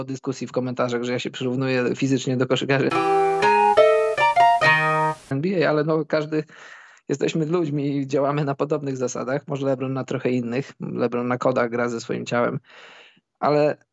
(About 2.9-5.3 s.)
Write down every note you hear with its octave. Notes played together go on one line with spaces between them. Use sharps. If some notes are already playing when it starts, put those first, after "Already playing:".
E3 G4
G#3 G#5 A#5
A4 D#5 E5
D5 A#5
F5 A#5
D#3 D#4 A#4 D#5